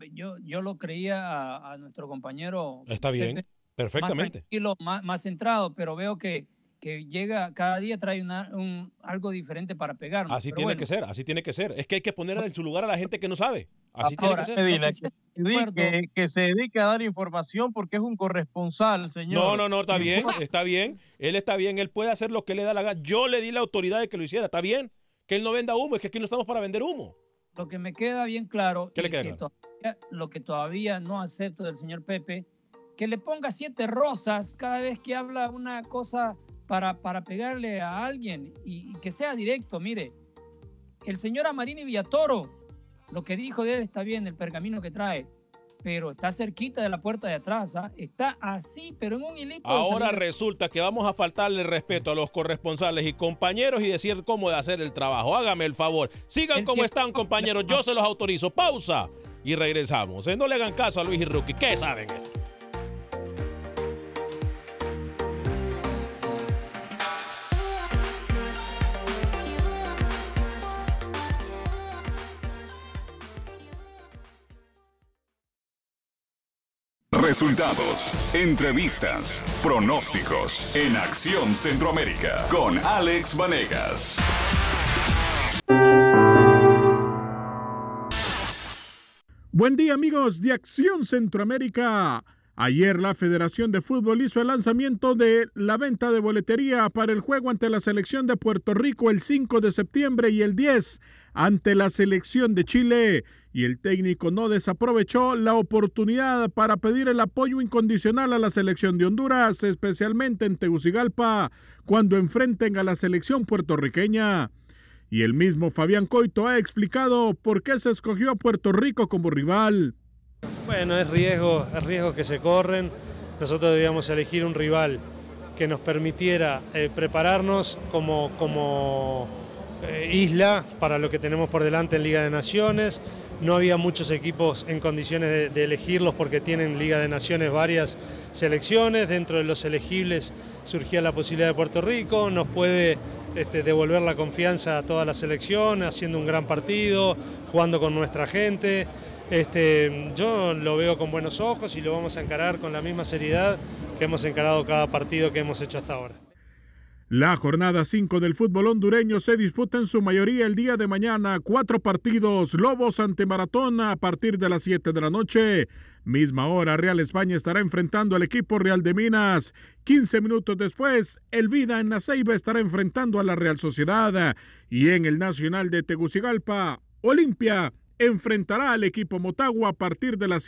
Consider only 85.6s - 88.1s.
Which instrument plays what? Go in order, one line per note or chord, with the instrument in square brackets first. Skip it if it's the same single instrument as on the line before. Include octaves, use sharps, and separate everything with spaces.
[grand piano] C3 [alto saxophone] G4
[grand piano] C3
A2
B2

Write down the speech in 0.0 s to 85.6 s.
Yo, yo lo creía a, a nuestro compañero. Está bien, Pepe, perfectamente. Más tranquilo, más, más centrado, pero veo que, que llega, cada día trae una, un, algo diferente para pegarnos. Así pero tiene bueno. que ser, así tiene que ser. Es que hay que poner en su lugar a la gente que no sabe. Así Ahora, tiene que ser. Que se dedique a dar información porque es un corresponsal, señor. No, no, no, está bien, está bien. Él está bien, él puede hacer lo que le da la gana. Yo le di la autoridad de que lo hiciera, está bien. Que él no venda humo, es que aquí no estamos para vender humo. Lo que me queda bien claro, ¿Qué y le queda que todavía- lo que todavía no acepto del señor Pepe, que le ponga siete rosas cada vez que habla una cosa para, para pegarle a alguien y, y que sea directo. Mire, el señor Amarini Villatoro, lo que dijo de él está bien, el pergamino que trae, pero está cerquita de la puerta de atrás, ¿ah? está así, pero en un hilito. Ahora resulta que vamos a faltarle respeto a los corresponsales y compañeros y decir cómo de hacer el trabajo. Hágame el favor. Sigan Él como están, compañeros. Yo se los autorizo. Pausa y regresamos. Eh, No le hagan caso a Luis y Rookie. ¿Qué saben esto? Resultados, entrevistas, pronósticos en Acción Centroamérica con Alex Vanegas.